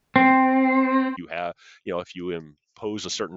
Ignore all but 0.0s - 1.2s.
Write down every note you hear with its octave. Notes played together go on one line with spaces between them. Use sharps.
C4